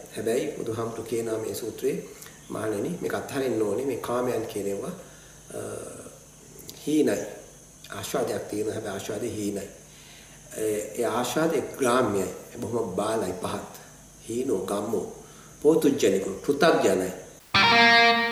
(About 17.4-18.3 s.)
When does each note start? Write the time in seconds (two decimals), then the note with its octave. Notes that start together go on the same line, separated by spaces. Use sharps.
17.56 G3
17.64 A#4
17.72 A#3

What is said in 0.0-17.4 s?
හැබැයි බුදුහාමුදුරුවෝ කියනවා මේ සූත්‍රයේ මහණෙනි මේක අත්හරින්න ඕනේ මේ කාමයන් කියනවා හීනයි. ආශාදයක් තියෙන හැබැයි ආශාදේ හීනයි. ඒ ආශාදේ ග්‍රාම්‍යයි. බොහොම බාලයි පහත්. හීනෝ ගම්මෝ පෝතුජ්ජනිකෝ පෘථග්ජනයි.